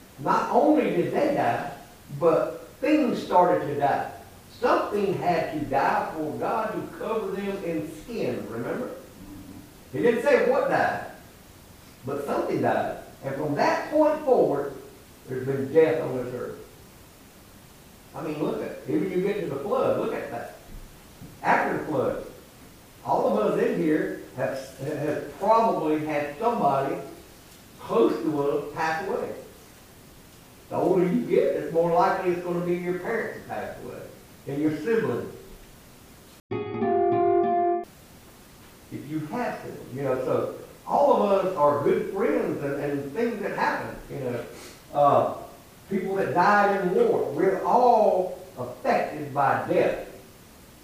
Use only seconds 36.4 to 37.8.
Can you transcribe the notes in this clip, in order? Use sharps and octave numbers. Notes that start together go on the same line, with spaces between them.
F#4 G#4
G#4
F4 G4
F4 G4
F4 G4